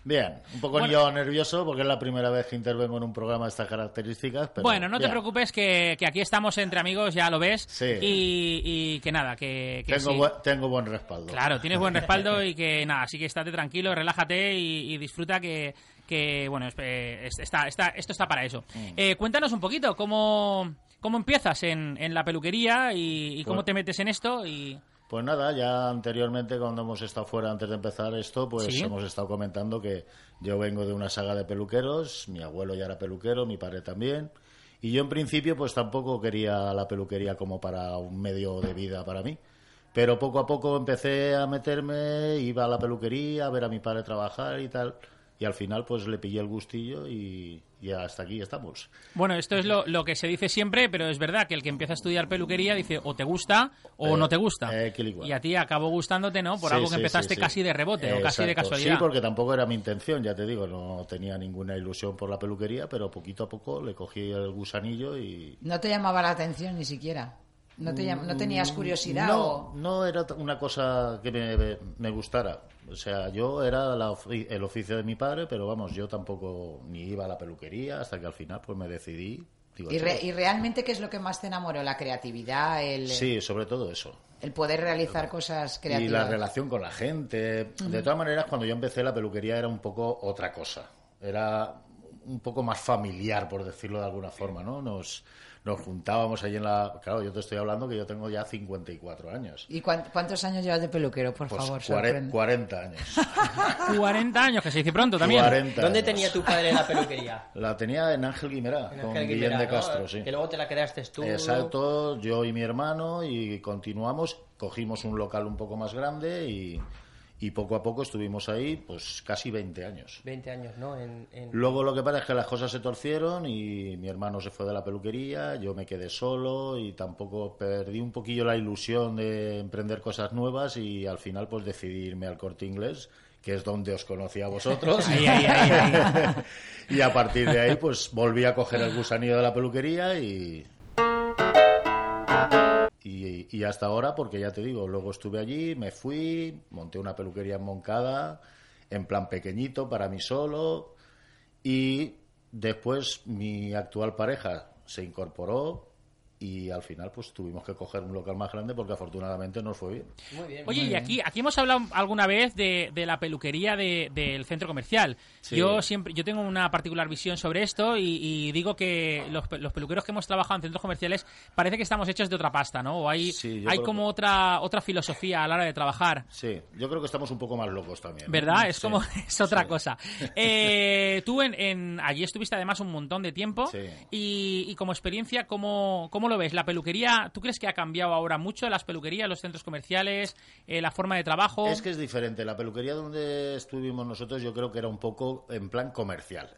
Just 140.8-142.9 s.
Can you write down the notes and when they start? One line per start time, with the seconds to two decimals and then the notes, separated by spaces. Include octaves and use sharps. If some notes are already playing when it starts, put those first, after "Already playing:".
140.98 A#3
141.38 A2 F#3 A3
141.54 A4 C5 D#5 F#5
141.85 A2 E4
142.28 G2 C3 A3 A#3
142.51 G#3 A3 C#4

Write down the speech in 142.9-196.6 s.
y, y hasta ahora, porque ya te digo, luego estuve allí, me fui, monté una peluquería en Moncada, en plan pequeñito para mí solo. Y después mi actual pareja se incorporó y al final pues tuvimos que coger un local más grande porque afortunadamente nos fue bien. Muy bien. Oye, y aquí, aquí hemos hablado alguna vez de, de la peluquería de- del centro comercial. Sí. Yo siempre, yo tengo una particular visión sobre esto y, y digo que los, pe- los peluqueros que hemos trabajado en centros comerciales parece que estamos hechos de otra pasta, ¿no? O hay, Sí, hay como otra, otra filosofía a la hora de trabajar. Sí, yo creo que estamos un poco más locos también. ¿Verdad? Es Sí. como, es otra cosa. Eh, tú en, en- allí estuviste además un montón de tiempo Sí. y, y como experiencia, ¿cómo, ¿cómo lo ves? ¿La peluquería, tú crees que ha cambiado ahora mucho las peluquerías, los centros comerciales, eh, la forma de trabajo? Es que es diferente. La peluquería donde estuvimos nosotros yo creo que era un poco en plan comercial.